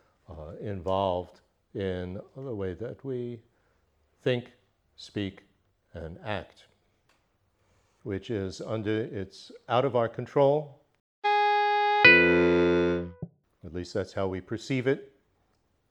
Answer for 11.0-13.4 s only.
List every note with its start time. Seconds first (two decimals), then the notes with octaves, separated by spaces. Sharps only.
11.25 G#4
12.05 F2 B4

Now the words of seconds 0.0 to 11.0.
uh involved in the way that we think, speak, and act, which is under, it's out of our control,